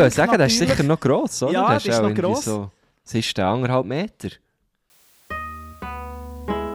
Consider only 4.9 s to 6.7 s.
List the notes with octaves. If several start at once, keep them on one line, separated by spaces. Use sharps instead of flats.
D#2 D#5
D2 B3
G#3 E4